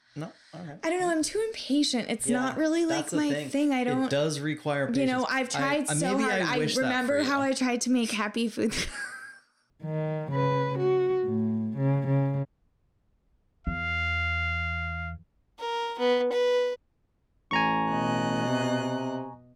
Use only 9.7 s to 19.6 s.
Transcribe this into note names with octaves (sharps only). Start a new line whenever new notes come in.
D#3
C#3 B4
F#4
A2
C#3
C#3
E2 F5
A#4
B3
B4
A1 G#5 A#5 C#6
B2 D#5 F#6
C3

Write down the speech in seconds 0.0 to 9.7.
No. All right. I don't know. I'm too impatient. It's Yeah, not really like my thing. I don't It does require patience. you know, I've tried I- uh, so hard. I, that remember how. I tried to make happy food.